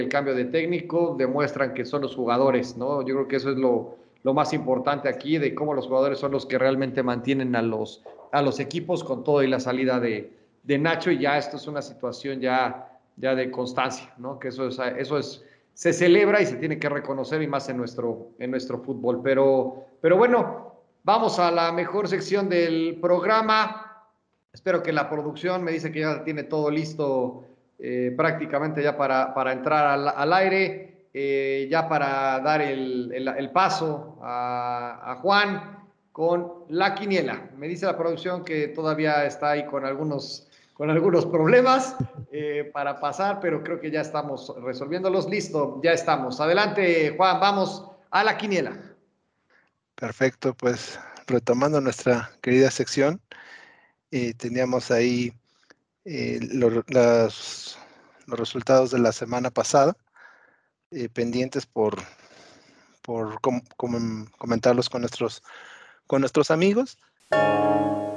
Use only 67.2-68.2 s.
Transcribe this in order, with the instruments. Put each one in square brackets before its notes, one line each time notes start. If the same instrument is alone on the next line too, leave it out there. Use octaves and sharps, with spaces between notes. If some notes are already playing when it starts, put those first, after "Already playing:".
[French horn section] G#2 D3 [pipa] C#4 [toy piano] D#5